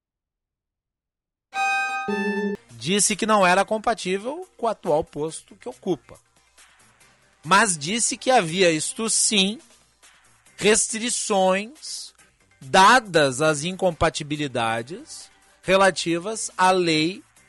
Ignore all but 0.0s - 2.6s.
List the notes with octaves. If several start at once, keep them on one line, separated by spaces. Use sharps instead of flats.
G5 D#6
G3 G#3 A5